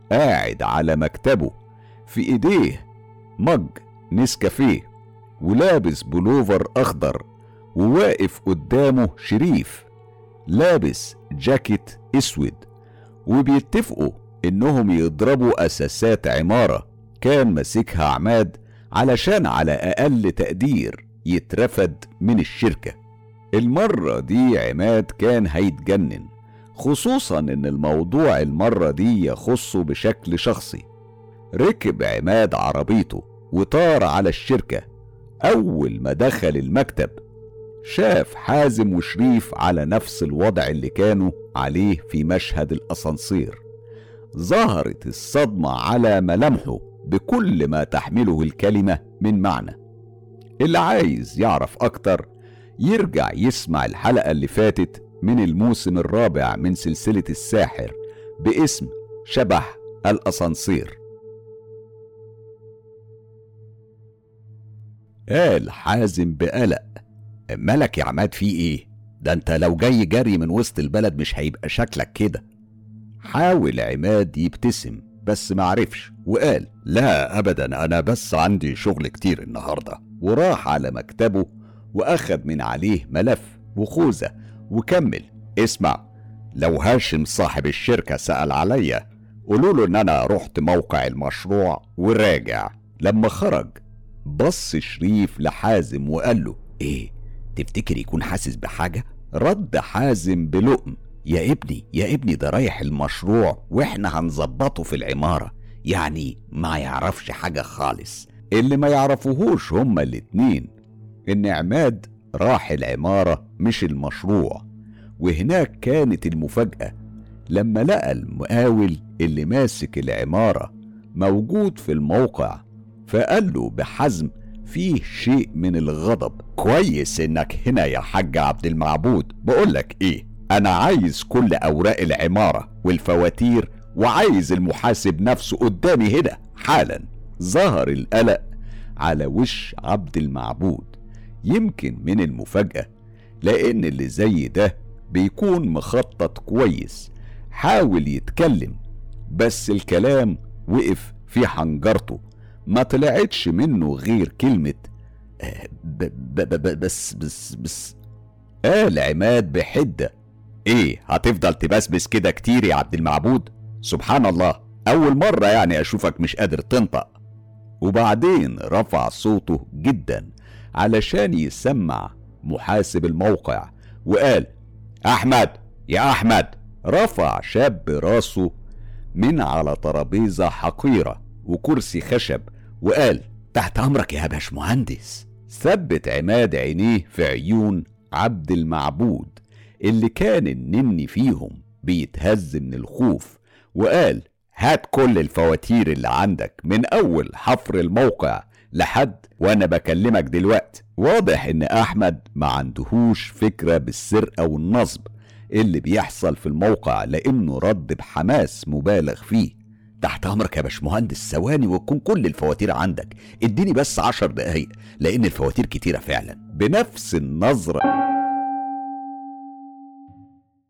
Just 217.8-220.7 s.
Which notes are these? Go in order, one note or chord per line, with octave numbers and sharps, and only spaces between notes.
C#4 G5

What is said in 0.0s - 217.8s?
قاعد على مكتبه في إيديه مج نسكافيه. ولابس بلوفر أخضر وواقف قدامه شريف لابس جاكيت أسود وبيتفقوا إنهم يضربوا أساسات عمارة كان ماسكها عماد علشان على أقل تقدير يترفد من الشركة. المرة دي عماد كان هيتجنن خصوصا إن الموضوع المرة دي يخصه بشكل شخصي. ركب عماد عربيته وطار على الشركة أول ما دخل المكتب شاف حازم وشريف على نفس الوضع اللي كانوا عليه في مشهد الأسانسير. ظهرت الصدمة على ملامحه بكل ما تحمله الكلمة من معنى. اللي عايز يعرف أكتر يرجع يسمع الحلقة اللي فاتت من الموسم الرابع من سلسلة الساحر باسم شبح الأسانسير. قال حازم بقلق مالك يا عماد في إيه؟ ده أنت لو جاي جري من وسط البلد مش هيبقى شكلك كده. حاول عماد يبتسم بس معرفش وقال لا ابدا أنا بس عندي شغل كتير النهارده. وراح على مكتبه واخد من عليه ملف وخوذة وكمل اسمع لو هاشم صاحب الشركة سأل عليا قولوا له إن أنا رحت موقع المشروع وراجع. لما خرج بص شريف لحازم وقال له إيه تفتكر يكون حاسس بحاجة؟ رد حازم بلقم يا ابني يا ابني ده رايح المشروع وإحنا هنظبطه في العمارة يعني ما يعرفش حاجة خالص. اللي ما يعرفوهوش هما الاتنين إن عماد راح العمارة مش المشروع وهناك كانت المفاجأة لما لقى المقاول اللي ماسك العمارة موجود في الموقع. فقال له بحزم فيه شيء من الغضب. كويس إنك هنا يا حاج عبد المعبود. بقولك إيه أنا عايز كل أوراق العمارة والفواتير وعايز المحاسب نفسه قدامي هنا. حالا ظهر القلق على وش عبد المعبود. يمكن من المفاجأة لأن اللي زي ده بيكون مخطط كويس حاول يتكلم بس الكلام وقف في حنجرته. ما طلعتش منه غير كلمة آه، ب ب ب بس بس بس قال عماد بحدة. إيه هتفضل تبسبس كده كتير يا عبد المعبود؟ سبحان الله أول مرة يعني أشوفك مش قادر تنطق. وبعدين رفع صوته جدا علشان يسمع محاسب الموقع وقال أحمد يا أحمد رفع شاب راسه من على ترابيزة حقيرة وكرسي خشب وقال تحت أمرك يا باشمهندس. ثبت عماد عينيه في عيون عبد المعبود اللي كان النني فيهم بيتهز من الخوف وقال هات كل الفواتير اللي عندك من أول حفر الموقع لحد وأنا بكلمك دلوقتي واضح إن أحمد ما عندهوش فكرة بالسرقة والنصب اللي بيحصل في الموقع لأنه رد بحماس مبالغ فيه. تحت أمرك يا باشمهندس. ثواني وتكون كل الفواتير عندك. اديني بس عشر دقايق لأن الفواتير كتيرة فعلا. بنفس النظرة